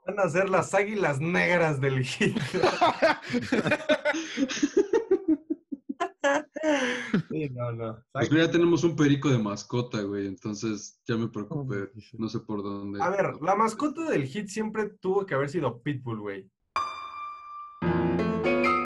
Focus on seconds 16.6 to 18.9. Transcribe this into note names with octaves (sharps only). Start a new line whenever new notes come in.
D6
F2 A#2 E3
A3
B3 F4 C#5 C#7 D#7
D#6 E6 C7 D7